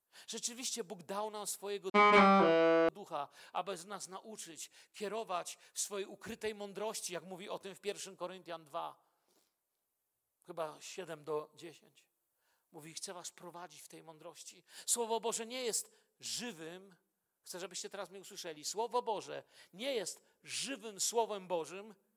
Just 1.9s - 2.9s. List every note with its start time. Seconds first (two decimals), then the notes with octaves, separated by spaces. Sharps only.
1.95 G#3
2.13 G#3
2.17 G3
2.41 E3